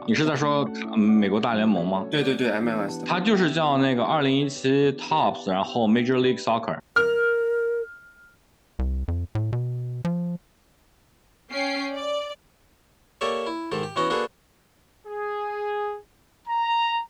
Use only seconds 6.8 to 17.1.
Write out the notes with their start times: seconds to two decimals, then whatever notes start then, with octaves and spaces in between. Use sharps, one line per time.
6.96 A#4 F6
8.79 C2
9.08 F2
9.35 A2
9.53 B2
10.05 F3
11.51 C#4 G5 C7
11.94 D5
13.21 A#3 G4 A4 C#5 D5 E5
13.46 E4
13.72 G#2 D#3 G4 A4
13.83 G4
13.96 E3 B3 C#4 F#4 D#5
14.10 A#3 D4 F#4 G#4 A4 B4
15.07 G#4
16.48 A#5